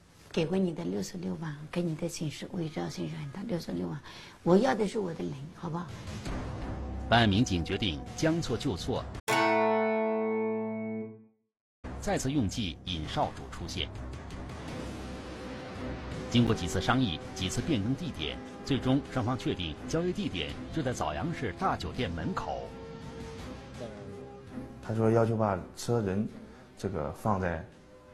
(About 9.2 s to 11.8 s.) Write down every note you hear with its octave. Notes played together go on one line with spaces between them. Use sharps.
A2 A3 F#5 A#5